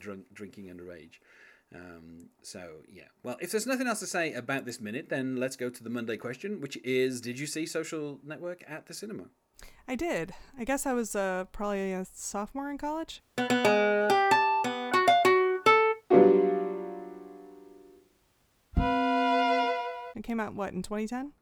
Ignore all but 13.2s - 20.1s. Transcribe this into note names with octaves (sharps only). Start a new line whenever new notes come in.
B3
B3
G#3
G4
A5
B3
F#4
F5
F#4
A4
F#3 G3 B3 D4 F4 F#4
C4 B4 F5